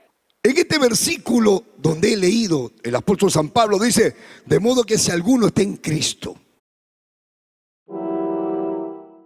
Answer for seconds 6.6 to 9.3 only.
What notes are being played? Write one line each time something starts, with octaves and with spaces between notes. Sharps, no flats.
E3 F#3 G3 A#3 E4 G4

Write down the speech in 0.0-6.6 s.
En este versículo donde he leído, el apóstol San Pablo dice, de modo que si alguno está en Cristo,